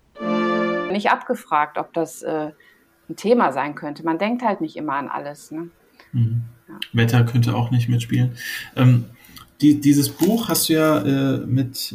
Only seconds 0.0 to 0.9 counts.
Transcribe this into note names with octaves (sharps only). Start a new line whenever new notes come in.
F3 A3 D4 D5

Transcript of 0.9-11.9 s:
nicht abgefragt, ob das äh, ein Thema sein könnte. Man denkt halt nicht immer an alles. Ne? Mhm. Ja. Wetter könnte auch nicht mitspielen. Ähm, die, dieses Buch hast du ja äh, mit